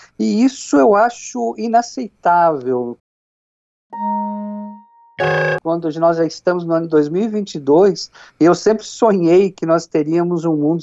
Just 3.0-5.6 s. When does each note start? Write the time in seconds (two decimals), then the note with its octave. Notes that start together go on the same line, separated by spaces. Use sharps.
3.93 G#3 A#5
5.20 D#3 F#4 G#4 C5 C#5 F5